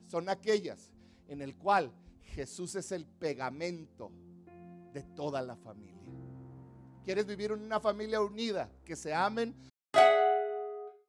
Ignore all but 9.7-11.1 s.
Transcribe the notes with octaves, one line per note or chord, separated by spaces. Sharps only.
G#4 E5 F#5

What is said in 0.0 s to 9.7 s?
son aquellas en el cual Jesús es el pegamento de toda la familia. ¿Quieres vivir en una familia unida? Que se amen